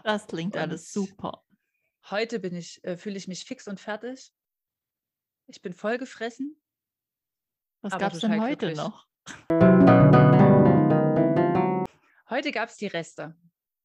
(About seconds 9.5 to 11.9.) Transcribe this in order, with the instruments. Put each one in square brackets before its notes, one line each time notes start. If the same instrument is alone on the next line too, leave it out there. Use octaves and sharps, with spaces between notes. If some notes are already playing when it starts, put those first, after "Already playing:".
Already playing: [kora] E3 E4
[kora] C3 C4 [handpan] F#3
[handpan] C#4
[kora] B2 B3
[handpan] D3
[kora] B2 B3
[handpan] D3
[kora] F#3
[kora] G2 G3 [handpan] G#3
[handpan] D#4
[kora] F3
[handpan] D#4
[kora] D#3
[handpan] D#4
[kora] E3 [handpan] C4
[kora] F3 [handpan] G4
[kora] F#3 [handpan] G#3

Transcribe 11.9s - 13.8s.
Heute gab es die Reste.